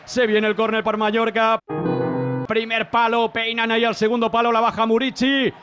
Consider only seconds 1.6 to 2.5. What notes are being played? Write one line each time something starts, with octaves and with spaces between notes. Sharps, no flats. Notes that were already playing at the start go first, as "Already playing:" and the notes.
D#3 G#4
F3
C3 D#3 B4
C3 B4